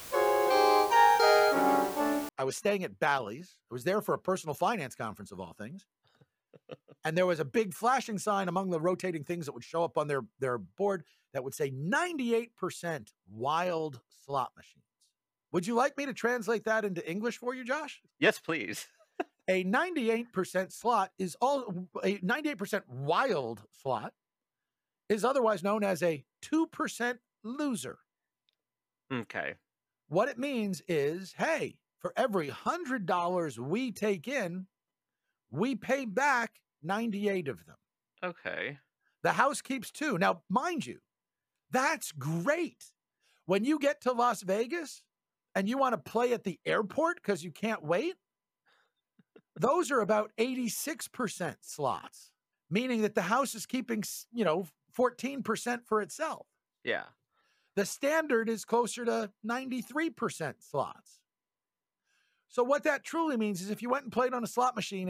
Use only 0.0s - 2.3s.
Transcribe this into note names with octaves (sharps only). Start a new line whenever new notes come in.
F4 F#4 G#4 C5 C#5
D#4 G4 G#4 C5
A#4 G5 G#5 A#5
G#4 A#4 D#5 F#5 G5
D3 F#3 G3 C#4
A3 C#4 D4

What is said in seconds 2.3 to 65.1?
I was staying at Bally's. I was there for a personal finance conference of all things. And there was a big flashing sign among the rotating things that would show up on their their board that would say 98% wild slot machines. Would you like me to translate that into English for you, Josh? Yes, please. A 98% slot is all a 98% wild slot is otherwise known as a 2% loser. Okay. What it means is, hey, for every $100 we take in, we pay back 98 of them. Okay. The house keeps two. Now, mind you, that's great. When you get to Las Vegas and you want to play at the airport because you can't wait, those are about 86% slots, meaning that the house is keeping, you know, 14% for itself. Yeah. The standard is closer to 93% slots. So what that truly means is if you went and played on a slot machine